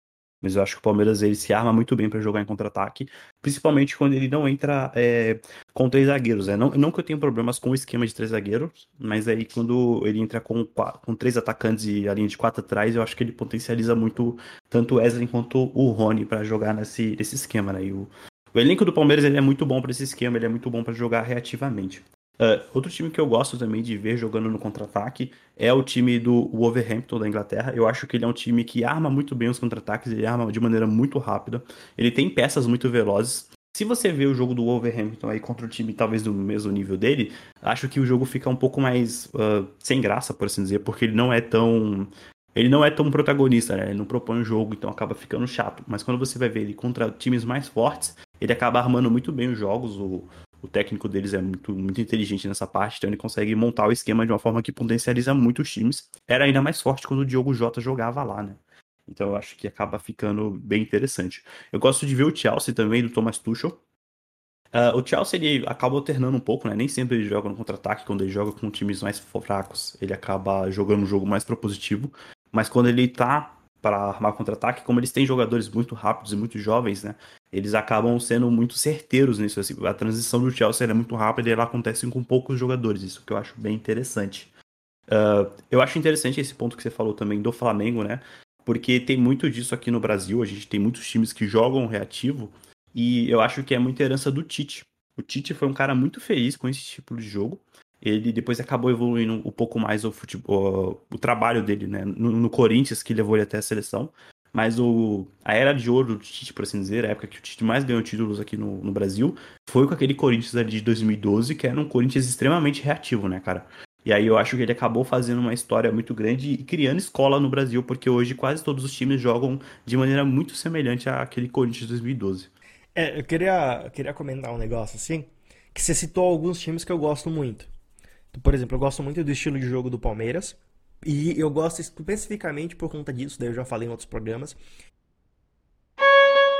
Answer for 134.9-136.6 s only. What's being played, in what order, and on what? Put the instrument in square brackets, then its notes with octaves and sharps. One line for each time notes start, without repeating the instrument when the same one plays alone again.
[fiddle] C#5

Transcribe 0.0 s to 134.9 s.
Mas eu acho que o Palmeiras ele se arma muito bem para jogar em contra-ataque, principalmente quando ele não entra é, com três zagueiros. Né? Não, não que eu tenha problemas com o esquema de três zagueiros, mas aí quando ele entra com, com três atacantes e a linha de quatro atrás, eu acho que ele potencializa muito tanto o Wesley quanto o Rony para jogar nesse, nesse esquema. Né? E o, o elenco do Palmeiras ele é muito bom para esse esquema, ele é muito bom para jogar reativamente. Uh, outro time que eu gosto também de ver jogando no contra-ataque é o time do Wolverhampton da Inglaterra. Eu acho que ele é um time que arma muito bem os contra-ataques, ele arma de maneira muito rápida, ele tem peças muito velozes. Se você vê o jogo do Wolverhampton aí contra o time talvez do mesmo nível dele, acho que o jogo fica um pouco mais uh, sem graça, por assim dizer, porque ele não é tão ele não é tão protagonista, né? Ele não propõe o jogo, então acaba ficando chato. Mas quando você vai ver ele contra times mais fortes, ele acaba armando muito bem os jogos. O, o técnico deles é muito, muito inteligente nessa parte, então ele consegue montar o esquema de uma forma que potencializa muito os times. Era ainda mais forte quando o Diogo Jota jogava lá, né? Então eu acho que acaba ficando bem interessante. Eu gosto de ver o Chelsea também, do Thomas Tuchel. Uh, o Chelsea ele acaba alternando um pouco, né? Nem sempre ele joga no contra-ataque, quando ele joga com times mais fracos, ele acaba jogando um jogo mais propositivo. Mas quando ele tá para armar contra-ataque, como eles têm jogadores muito rápidos e muito jovens, né? Eles acabam sendo muito certeiros nisso. Assim, a transição do Chelsea é muito rápida e ela acontece com poucos jogadores, isso que eu acho bem interessante. Uh, eu acho interessante esse ponto que você falou também do Flamengo, né? Porque tem muito disso aqui no Brasil, a gente tem muitos times que jogam reativo, e eu acho que é muita herança do Tite. O Tite foi um cara muito feliz com esse tipo de jogo, ele depois acabou evoluindo um pouco mais o, futebol, o trabalho dele, né? No, no, Corinthians, que levou ele até a seleção. Mas o, a era de ouro do Tite, por assim dizer, a época que o Tite mais ganhou títulos aqui no, no Brasil, foi com aquele Corinthians ali de 2012, que era um Corinthians extremamente reativo, né, cara? E aí eu acho que ele acabou fazendo uma história muito grande e criando escola no Brasil, porque hoje quase todos os times jogam de maneira muito semelhante àquele Corinthians de 2012. É, eu queria, eu queria comentar um negócio assim, que você citou alguns times que eu gosto muito. Por exemplo, eu gosto muito do estilo de jogo do Palmeiras. E eu gosto especificamente por conta disso, daí eu já falei em outros programas.